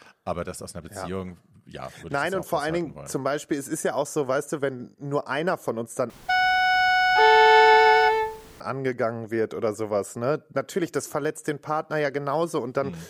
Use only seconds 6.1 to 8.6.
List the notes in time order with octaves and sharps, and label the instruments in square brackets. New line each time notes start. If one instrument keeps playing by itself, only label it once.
[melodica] F#5
[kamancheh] A4